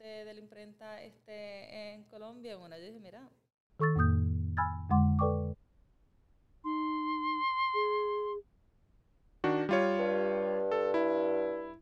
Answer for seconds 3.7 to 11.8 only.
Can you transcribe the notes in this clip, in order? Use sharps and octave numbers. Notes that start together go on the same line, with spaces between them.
D#3 A4 C#6 E6 A6
F2 A2 A#3 D#6 G6
G#5 B5 E6 F6 G#6 A6
F2 D3 G#3 F#5 C6 D6
A4 B4 D5 G5 C#6 D6
D#4 C6
G#4
D#3 D4 F#4
G3 F4 C#5
G2
A4
E4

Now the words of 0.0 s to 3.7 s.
de la imprenta este, en Colombia, una yo dije, mira,